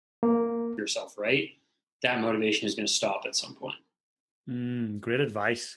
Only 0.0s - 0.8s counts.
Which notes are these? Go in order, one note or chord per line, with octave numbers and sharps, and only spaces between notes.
A#3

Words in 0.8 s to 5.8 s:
yourself right, that motivation is going to stop at some point. Mm, great advice.